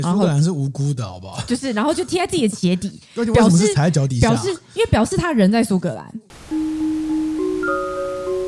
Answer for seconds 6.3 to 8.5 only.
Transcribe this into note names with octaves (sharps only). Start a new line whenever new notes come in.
D#4
D#4
D#4
F#4
F6
C#5 D#6
C#5
F#4